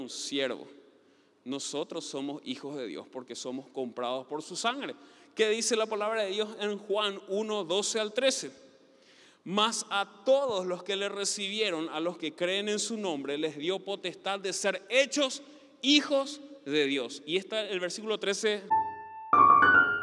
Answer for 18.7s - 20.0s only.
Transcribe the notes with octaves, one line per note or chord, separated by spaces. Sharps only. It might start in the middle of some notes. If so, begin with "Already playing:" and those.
Already playing: A5
D6
C#6
D6
F#6
F6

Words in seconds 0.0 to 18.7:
un siervo. Nosotros somos hijos de Dios porque somos comprados por su sangre. ¿Qué dice la palabra de Dios en Juan 1, 12 al 13? Mas a todos los que le recibieron, a los que creen en su nombre, les dio potestad de ser hechos hijos de Dios. Y esta, el versículo 13